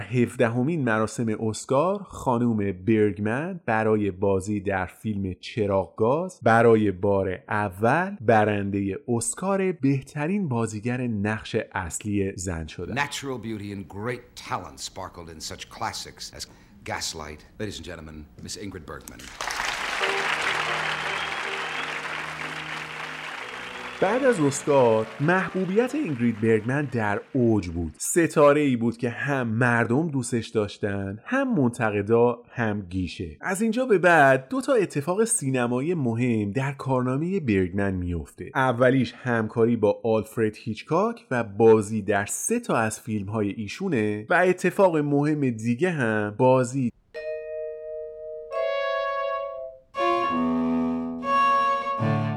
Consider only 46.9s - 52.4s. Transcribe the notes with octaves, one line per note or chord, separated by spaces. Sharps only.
A#4 D#5
C5 C#5 E5
F4 C#5
E2
A#3 C#5
A2 D3